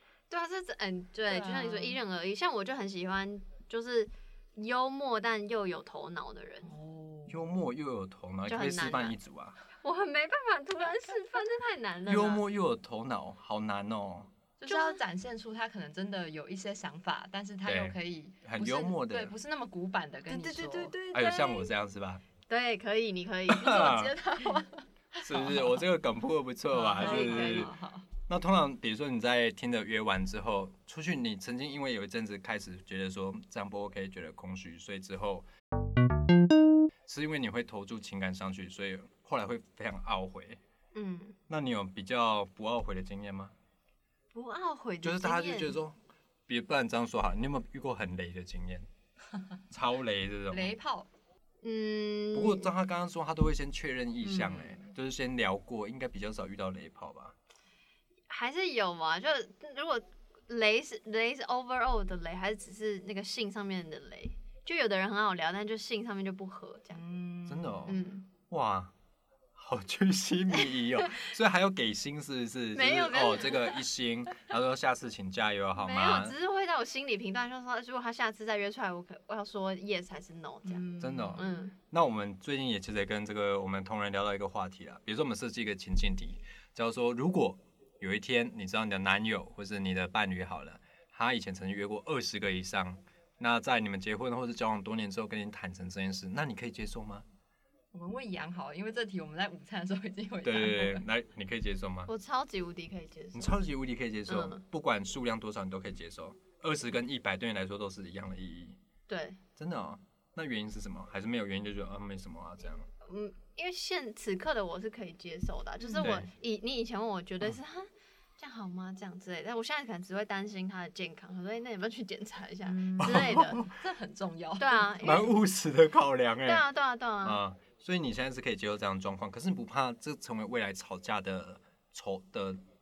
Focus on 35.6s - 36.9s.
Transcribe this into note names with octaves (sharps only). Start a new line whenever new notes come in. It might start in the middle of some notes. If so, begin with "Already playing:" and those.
G1
B2
D2
F3
D#4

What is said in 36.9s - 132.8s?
是因为你会投注情感上去，所以后来会非常懊悔。嗯，那你有比较不懊悔的经验吗？不懊悔的就是大家就觉得说，别不然这样说哈，你有没有遇过很雷的经验？超雷这种。雷炮，嗯，不过照他刚刚说，他都会先确认意向，哎、就是先聊过，应该比较少遇到雷炮吧？还是有嘛。就如果 雷是雷是 overall 的雷，还是只是那个性上面的雷？就有的人很好聊，但就性上面就不合这样。嗯，真的哦，嗯，哇，好居心靡遗哦， 所以还要给星是不是？没有哦，这个一星，他说下次请加油好没吗有，？只是会在我心里评断，就是说，如果他下次再约出来，我可我要说 yes 还是 no 这样。嗯真的哦嗯那我们最近也其实也跟这个我们同仁聊到一个话题啦，比如说我们设计一个情境题，假如说如果有一天你知道你的男友或是你的伴侣好了，他以前曾经约过二十个以上，那在你们结婚或是交往多年之后跟你坦诚这件事，那你可以接受吗？我们问杨好了，因为这题我们在午餐的时候已经有对对对，对来，你可以接受吗？我超级无敌可以接受你。超级无敌可以接受，嗯不管数量多少你都可以接受，二十跟一百对你来说都是一样的意义，对，真的哦。那原因是什么？还是没有原因就觉得啊没什么啊这样？嗯，因为现此刻的我是可以接受的啊、就是我对以你以前问我绝对是哈。这样好吗？这样之类的，但我现在可能只会担心他的健康，我说哎那有没有去检查一下嗯 之类的？这很重要。对啊，因蛮为务实的考量哎、对啊，对啊，对啊，啊，所以你现在是可以接受这样的状况，可是你不怕这成为未来吵架的丑的